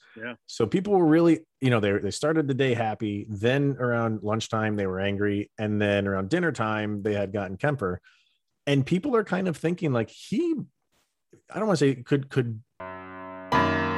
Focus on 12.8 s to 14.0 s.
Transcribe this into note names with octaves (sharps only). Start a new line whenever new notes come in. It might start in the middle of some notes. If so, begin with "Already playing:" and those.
Already playing: F#2
F#2 D#3 A#3 B5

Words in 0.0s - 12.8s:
Yeah. So people were really, you know, they, they started the day happy. Then around lunchtime, they were angry. And then around dinner time, they had gotten Kuemper and people are kind of thinking like he i don't want to say could could